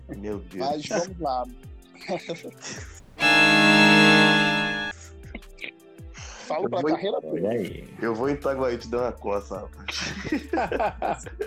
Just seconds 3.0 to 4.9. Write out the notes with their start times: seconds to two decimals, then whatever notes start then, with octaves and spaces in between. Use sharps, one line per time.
3.21 D#3 G#3 D4 F5 G#5 E6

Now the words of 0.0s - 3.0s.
Meu Deus. Mas vamos lá.